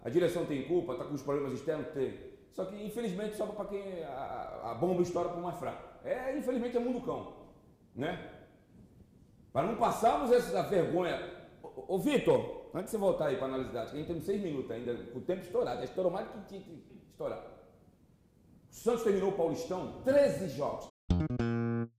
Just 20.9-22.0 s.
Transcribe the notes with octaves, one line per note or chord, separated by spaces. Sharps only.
F2
D#3
B2
A#2